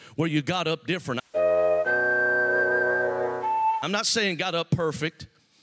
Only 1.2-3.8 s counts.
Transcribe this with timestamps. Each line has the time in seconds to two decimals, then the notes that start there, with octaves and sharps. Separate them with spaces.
1.35 F2 D#5
1.86 F#2 B2 G6
3.42 A5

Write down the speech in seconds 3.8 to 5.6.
I'm not saying got up perfect.